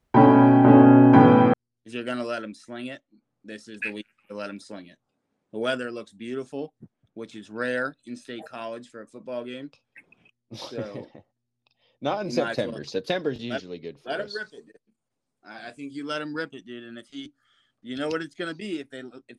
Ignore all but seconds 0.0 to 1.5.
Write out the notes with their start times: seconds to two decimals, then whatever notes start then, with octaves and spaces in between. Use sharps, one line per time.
0.14 B2 A3 C#4 G5 B5
0.65 B2 A3 C#4
1.13 A2 E3 B3 G5 B5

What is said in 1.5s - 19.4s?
if you're going to let them sling it, this is the week to let them sling it. The weather looks beautiful, which is rare in state college for a football game. So Not in might September. well- September's usually good for let him rip it, dude. I, I think you let him rip it, dude. And if he, you know what it's going to be if they if